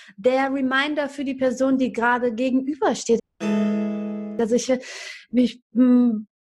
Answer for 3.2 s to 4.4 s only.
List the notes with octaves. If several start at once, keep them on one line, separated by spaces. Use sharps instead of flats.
E3 G#3 A4